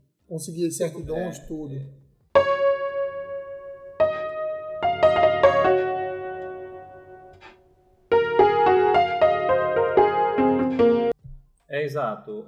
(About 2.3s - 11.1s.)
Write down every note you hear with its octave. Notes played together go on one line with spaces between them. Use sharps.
C#5
D#5
F5
D#5
F5
D#5
C#5
F#4
A#4
G#4
F#4
F5
D#5
C5
A#4
G#4
C4
C4
A#3